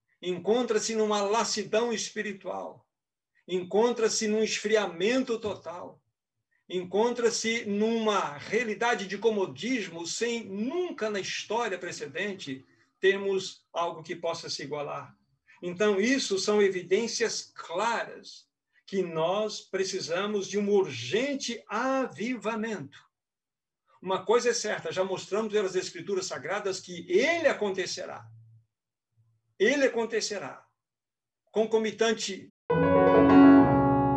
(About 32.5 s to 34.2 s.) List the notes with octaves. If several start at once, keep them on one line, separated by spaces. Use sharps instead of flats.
F#2 E3 B4
C#5
F#4 B4
B4
F#2 C#3 F#3 E4 A4
C#4 F#4
E4
C#2 B2 F#3 C#4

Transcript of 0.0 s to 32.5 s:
encontra-se numa lassidão espiritual, encontra-se num esfriamento total, encontra-se numa realidade de comodismo sem nunca na história precedente termos algo que possa se igualar. Então, isso são evidências claras que nós precisamos de um urgente avivamento. Uma coisa é certa, já mostramos pelas Escrituras Sagradas que ele acontecerá. Ele acontecerá. Concomitante,